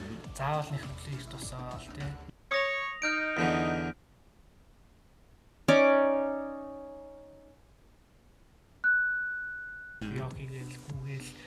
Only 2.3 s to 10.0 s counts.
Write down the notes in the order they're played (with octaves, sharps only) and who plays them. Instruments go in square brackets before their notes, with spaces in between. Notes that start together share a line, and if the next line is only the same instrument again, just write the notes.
[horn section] C#5 [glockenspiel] D#6 A#6 F7
[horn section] D#4 [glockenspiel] F6 G6 D7
[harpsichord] E2 D3 E3
[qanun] C#4 D#4 D5 D6
[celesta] F#6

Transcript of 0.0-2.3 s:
Заавал нэг өглөө их тусаал тийм.